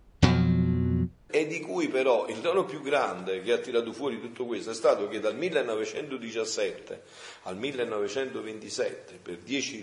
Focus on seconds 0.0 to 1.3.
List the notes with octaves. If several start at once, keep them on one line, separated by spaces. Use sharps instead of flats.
F2 B2 F3 F#3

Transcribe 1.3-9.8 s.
e di cui però il dono più grande che ha tirato fuori tutto questo è stato che dal 1917 al 1927, per dieci